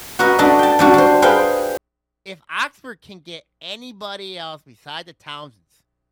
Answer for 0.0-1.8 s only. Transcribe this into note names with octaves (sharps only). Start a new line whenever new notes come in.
F#4 A#4 B4 D#5
D4 F#4 A4 D#5 E5
G5 A5
G3 D4 F#4
D4 C5
G#4 B4 C5 F5 G5